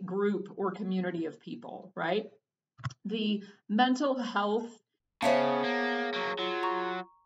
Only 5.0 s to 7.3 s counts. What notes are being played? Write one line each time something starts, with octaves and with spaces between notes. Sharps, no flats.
C#3 B3 G#4 C5 C#5 E5 F5 A5
A#3
F#3 A#3
F#3 F4
A#5 C#6